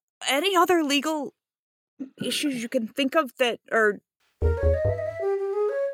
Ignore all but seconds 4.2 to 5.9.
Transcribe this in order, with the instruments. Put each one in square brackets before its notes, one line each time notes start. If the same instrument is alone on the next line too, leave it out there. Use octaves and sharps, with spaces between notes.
[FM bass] E2 [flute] A#4
[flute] C#5
[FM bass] E2
[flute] D#5
[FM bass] G2 [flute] E5
[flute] D#5
E5
G4
G4
G#4
C#5